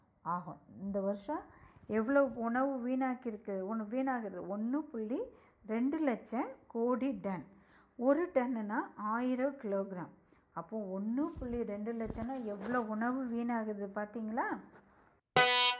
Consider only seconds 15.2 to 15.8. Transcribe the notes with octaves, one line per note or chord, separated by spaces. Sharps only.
B3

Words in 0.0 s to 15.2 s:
ஆகும். இந்த வருஷம் எவ்வளோ உணவு வீணாக்கியிருக்கு? ஒன்று வீணாகிறது ஒன்று புள்ளி ரெண்டு லட்சம் கோடி டன். ஒரு டன்னுனா ஆயிரம் கிலோகிராம். அப்போது ஒன்று புள்ளி ரெண்டு லட்சம்னா எவ்வளோ உணவு வீணாகுது பார்த்தீங்களா